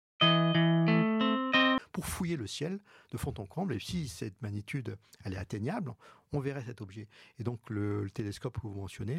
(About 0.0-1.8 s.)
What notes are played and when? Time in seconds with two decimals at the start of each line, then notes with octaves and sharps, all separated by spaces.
0.21 E3 D#5
0.55 E3
0.88 A3
1.21 C4
1.53 C4 D#5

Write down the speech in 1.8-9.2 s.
pour fouiller le ciel de fond en comble. Et si cette magnitude, elle est atteignable, on verrait cet objet. Et donc le, télescope que vous mentionnez,